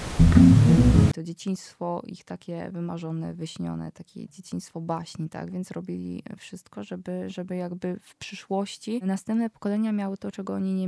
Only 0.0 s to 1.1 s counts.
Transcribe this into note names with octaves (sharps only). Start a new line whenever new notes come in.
D#1 E2
F#2 F3 A#3 C4
A2 D3
E3 A#3
B1 A#2 B3
E2 G#2 C#3